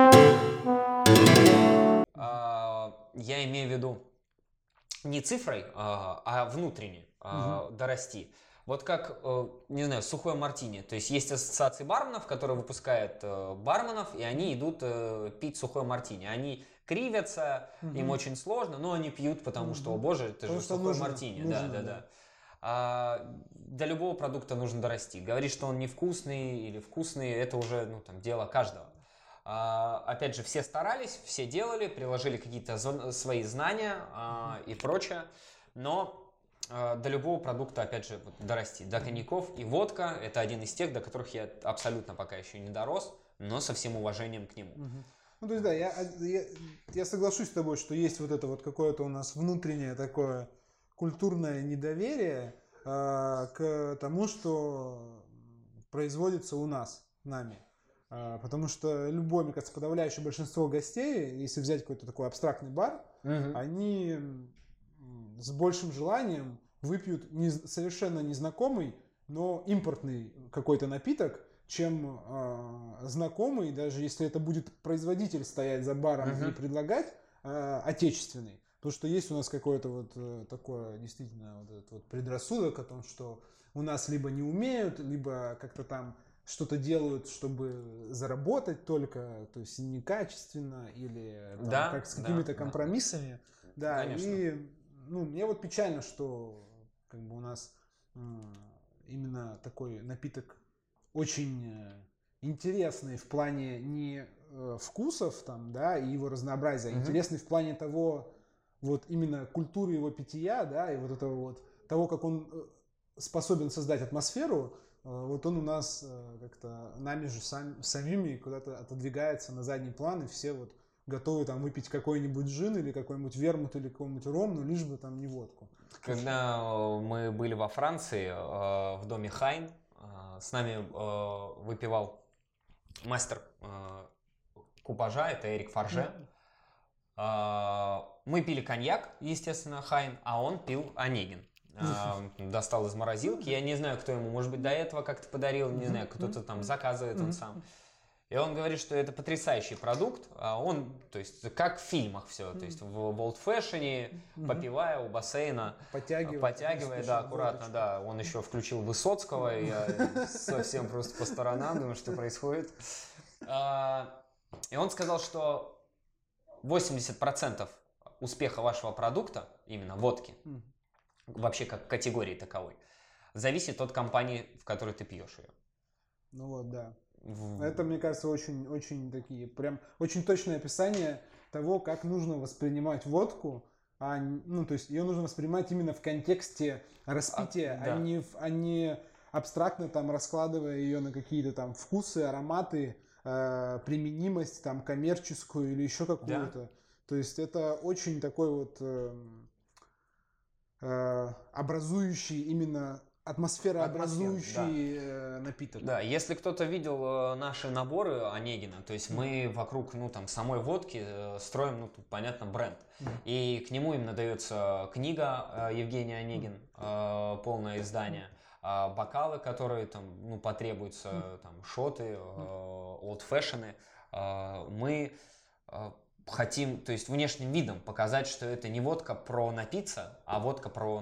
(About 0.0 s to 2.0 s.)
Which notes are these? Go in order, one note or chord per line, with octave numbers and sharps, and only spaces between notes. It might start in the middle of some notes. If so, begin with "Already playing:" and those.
Already playing: C4
B2 D3
B3
A2
B2 D3
C3 E3
B2 D3
D3 F#3 A3